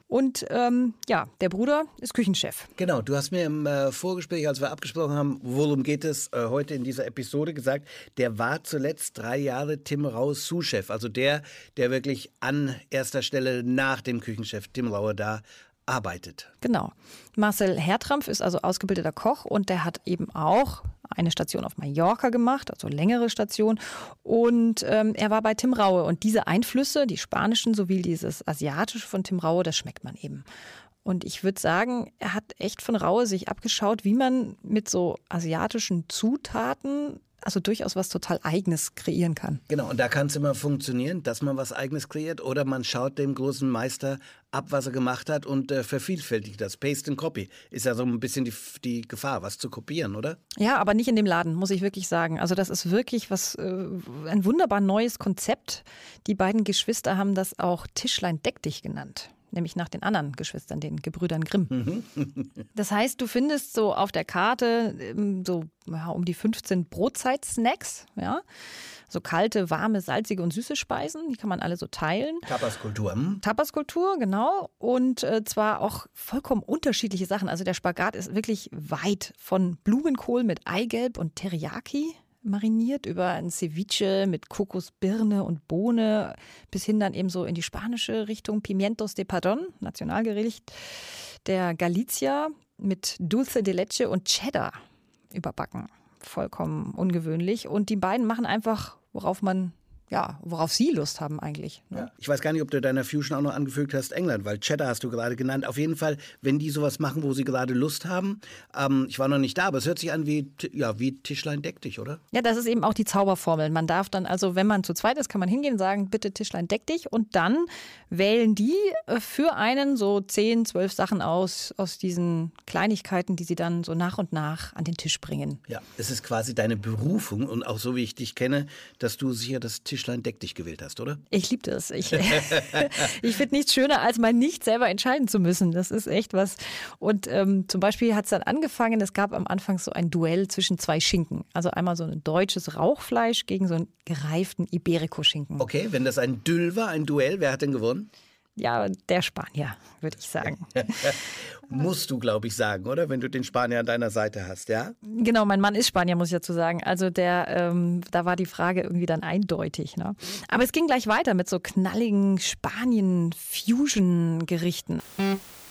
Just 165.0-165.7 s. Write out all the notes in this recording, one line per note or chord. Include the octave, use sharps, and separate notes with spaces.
G3